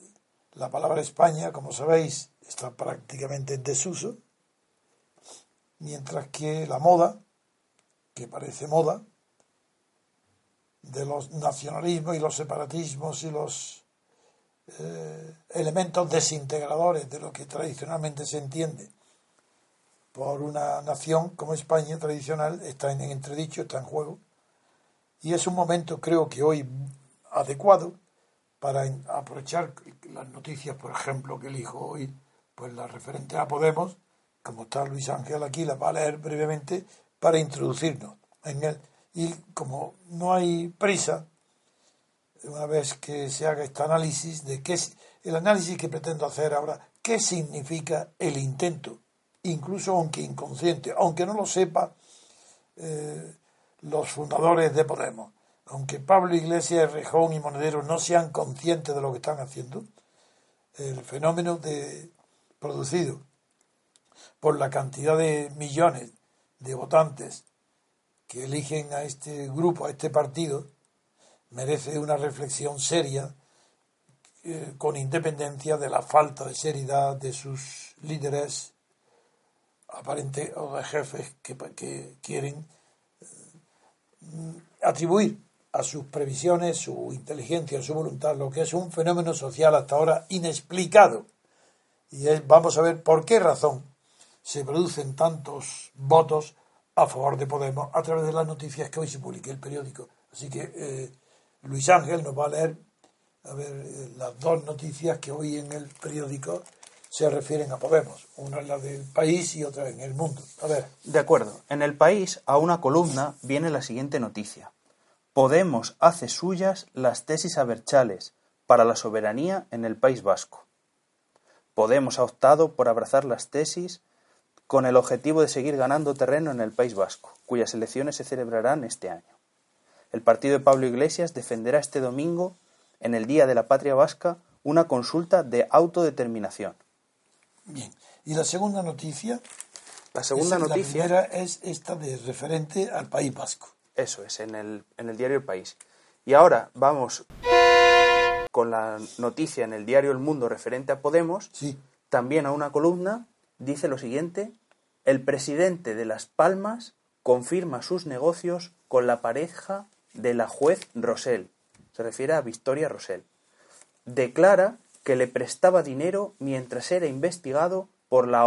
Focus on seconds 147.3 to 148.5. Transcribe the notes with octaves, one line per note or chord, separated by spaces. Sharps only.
F4 B4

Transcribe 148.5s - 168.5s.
con la noticia en el diario El Mundo referente a Podemos. Sí. También a una columna dice lo siguiente: el presidente de Las Palmas confirma sus negocios con la pareja de la juez Rosell, se refiere a Victoria Rosell. Declara que le prestaba dinero mientras era investigado por la